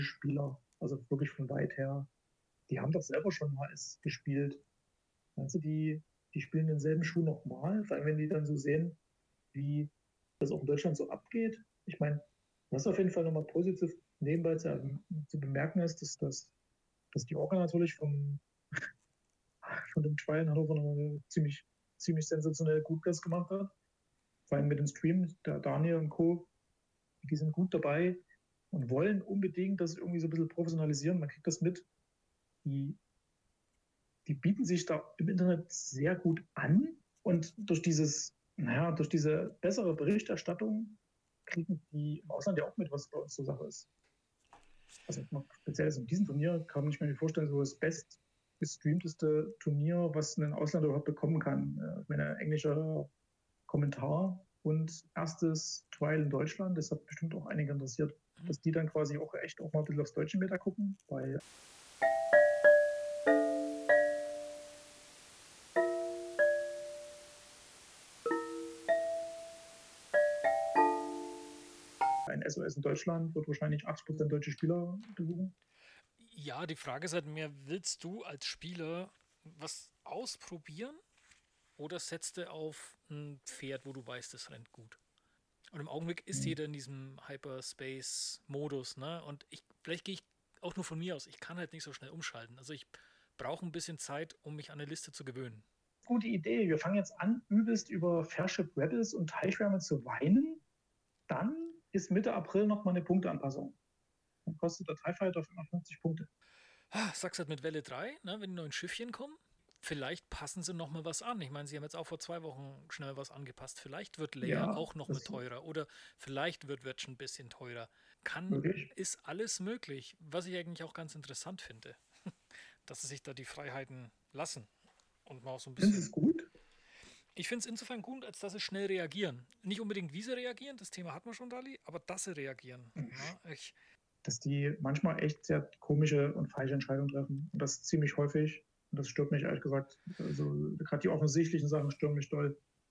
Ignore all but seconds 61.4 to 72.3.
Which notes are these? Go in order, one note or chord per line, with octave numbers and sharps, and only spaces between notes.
E5 G5
D5 F5
D5
D4 A4 C5 E5
D5 F5
F4 A#4 E5
D5
A#4
E4
E5
D5 F5
E5 G5
D4 F4 A4 F5 A5
G5 A#5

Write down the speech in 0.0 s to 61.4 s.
Spieler, also wirklich von weit her. Die haben doch selber schon HS gespielt. Du, die, die spielen denselben Schuh nochmal? Vor allem, wenn die dann so sehen, wie das auch in Deutschland so abgeht. Ich meine, was auf jeden Fall nochmal positiv nebenbei zu, zu bemerken ist, dass, dass, dass die Orga natürlich vom, von dem Trial in Hannover noch ziemlich, ziemlich sensationell gut das gemacht hat. Vor allem mit dem Stream, der Daniel und Co., die sind gut dabei und wollen unbedingt das irgendwie so ein bisschen professionalisieren. Man kriegt das mit. Die die bieten sich da im Internet sehr gut an und durch dieses, naja, durch diese bessere Berichterstattung kriegen die im Ausland ja auch mit, was bei uns zur Sache ist. Also speziell in diesem Turnier kann man sich mir vorstellen, so das best gestreamteste Turnier, was ein Ausländer überhaupt bekommen kann. Äh, Meine englischer Kommentar und erstes Trial in Deutschland, das hat bestimmt auch einige interessiert. Dass die dann quasi auch echt auch mal ein bisschen aufs deutsche Meta gucken, weil